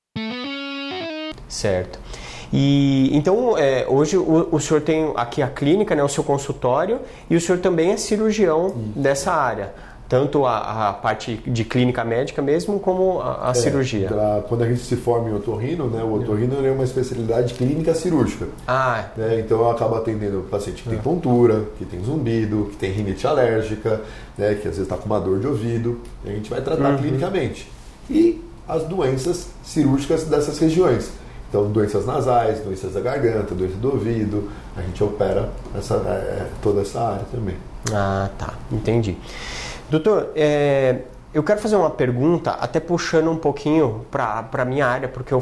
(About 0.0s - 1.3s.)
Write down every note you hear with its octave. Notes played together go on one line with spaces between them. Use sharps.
A3
B3
C#4
F#4
E4
D#4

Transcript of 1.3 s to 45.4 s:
Certo. E então é, hoje o, o, senhor tem aqui a clínica, né, o seu consultório, e o senhor também é cirurgião Isso. dessa área tanto a, a, parte de clínica médica mesmo como a, a é, cirurgia. Quando a gente se forma em otorrino, né, o otorrino é uma especialidade clínica cirúrgica. Ah. Né, então eu acabo atendendo o paciente que tem tontura, que tem zumbido, que tem rinite alérgica, né, que às vezes está com uma dor de ouvido. a gente vai tratar uhum. clinicamente. E as doenças cirúrgicas dessas regiões. Então, doenças nasais, doenças da garganta, doença do ouvido, a gente opera essa, é, toda essa área também. Ah, tá. Entendi. Doutor, é, eu quero fazer uma pergunta, até puxando um pouquinho para a minha área, porque eu